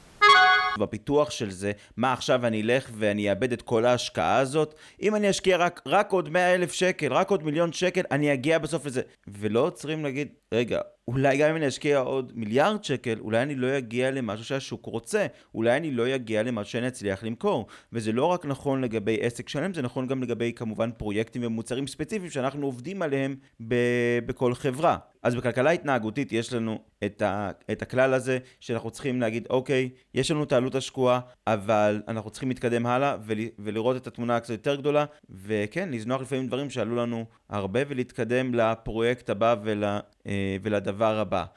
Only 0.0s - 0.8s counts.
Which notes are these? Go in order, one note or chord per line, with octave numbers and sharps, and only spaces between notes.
G#4
C#6
F#5